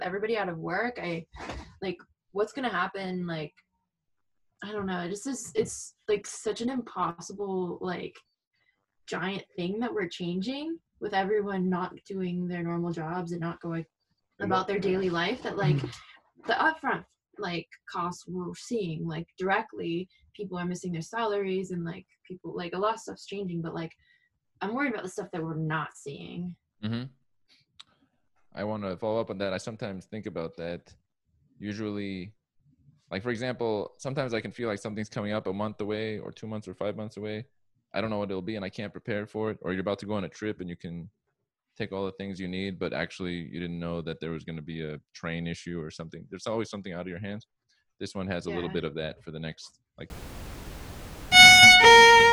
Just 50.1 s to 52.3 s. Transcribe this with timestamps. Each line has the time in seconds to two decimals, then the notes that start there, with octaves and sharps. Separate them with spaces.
51.34 F#5
51.82 A#4